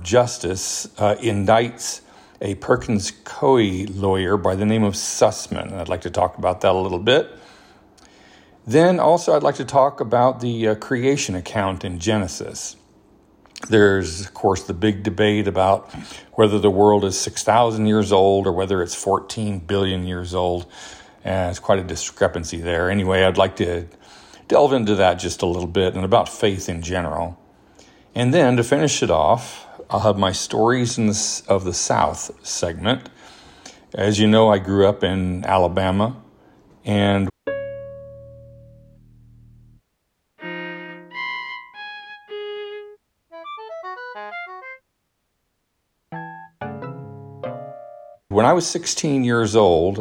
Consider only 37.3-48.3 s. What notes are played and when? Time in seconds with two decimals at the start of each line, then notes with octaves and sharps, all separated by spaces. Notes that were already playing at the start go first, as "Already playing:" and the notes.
37.47 D#1 C#5
40.40 F3 D#4
41.12 B5 C6
41.75 G#5
42.29 G#4
43.32 E4
43.45 D6
43.58 A4
43.69 E5
43.83 F#4
43.96 B4
44.15 G#3
44.31 F5
44.47 F#4
44.61 C5
46.12 E3 G5 A5 G#6
46.61 G2 C#3 A3 D5 F#5 G#5
46.82 C3 E3 B4 E6
47.03 G#2
47.44 B2 C5 D5 D#5 F5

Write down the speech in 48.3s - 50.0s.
when I was 16 years old,